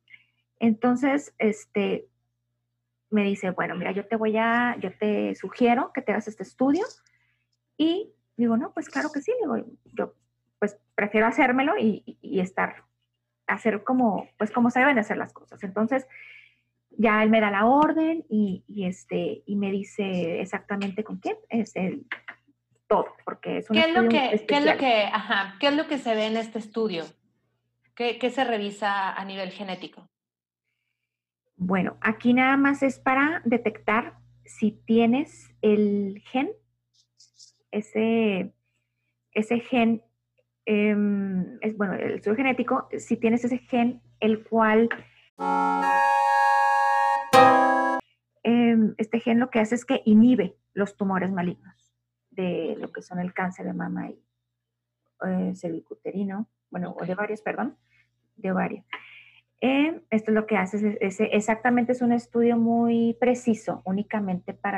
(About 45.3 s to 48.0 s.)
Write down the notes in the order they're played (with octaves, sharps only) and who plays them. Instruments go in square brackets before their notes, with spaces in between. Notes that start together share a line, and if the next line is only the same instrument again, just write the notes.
[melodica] F#3 C#4 A4
C#5 G#5 A#5
[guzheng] C4 D#5 G#5 [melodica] E4 C#5